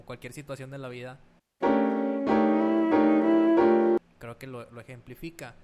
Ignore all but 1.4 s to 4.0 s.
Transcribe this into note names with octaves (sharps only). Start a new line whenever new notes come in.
A3 C#4 D4 G4 A#4 C#5
C#4
A3 D4 D#4 G4 A#4 C#5
E4
A3 D4 D#4 G4 A#4 C#5
E4
A3 D4 F4 G4 A#4 C#5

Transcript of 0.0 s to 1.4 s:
O cualquier situación de la vida.